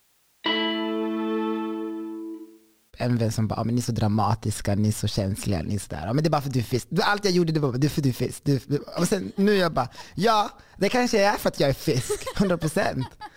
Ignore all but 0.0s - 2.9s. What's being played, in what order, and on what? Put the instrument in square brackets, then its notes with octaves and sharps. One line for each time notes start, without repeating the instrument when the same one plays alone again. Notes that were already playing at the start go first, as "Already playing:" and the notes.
[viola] A3 A4 [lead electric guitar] E4 B5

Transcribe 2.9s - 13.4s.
en vän som bara, ah, men ni är så dramatiska, ni är så känsliga, ni är sådär. Ja, men det är bara för att du är fisk. Allt jag gjorde det var är för att du är fisk. Du, och sen nu jag bara, ja, det kanske är för att jag är fisk, 100%.